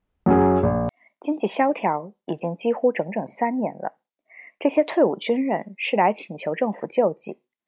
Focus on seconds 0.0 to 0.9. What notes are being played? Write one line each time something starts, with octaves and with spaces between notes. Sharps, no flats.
F#2 F#3 C#4 G#4
A#1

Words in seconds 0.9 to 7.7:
经济萧条已经几乎整整三年了。这些退伍军人是来请求政府救济，